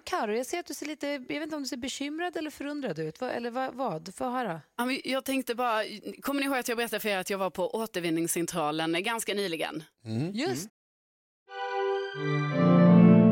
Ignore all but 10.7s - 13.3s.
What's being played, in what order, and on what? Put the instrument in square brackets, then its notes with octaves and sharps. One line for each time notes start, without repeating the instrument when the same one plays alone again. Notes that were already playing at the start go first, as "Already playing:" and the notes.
[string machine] G4 B4 F#6
G6
D3 D6 B6
[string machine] A#2 D3 F3 [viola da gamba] C4 D5
[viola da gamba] A3